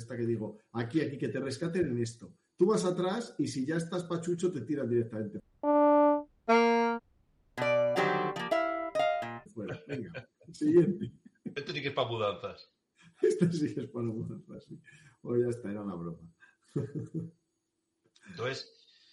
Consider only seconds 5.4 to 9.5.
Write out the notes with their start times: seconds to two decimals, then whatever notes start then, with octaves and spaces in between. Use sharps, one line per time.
5.64 D4
6.47 A#3
7.57 B2 D5
7.96 D3 D#3 F#3 G3 G4 C5
8.36 F3 A#3
8.51 E4 E5 F5
8.95 D#5 F5
9.22 A#2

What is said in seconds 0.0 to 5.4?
esta que digo, aquí, aquí, que te rescaten en esto. Tú vas atrás y si ya estás pachucho te tiran directamente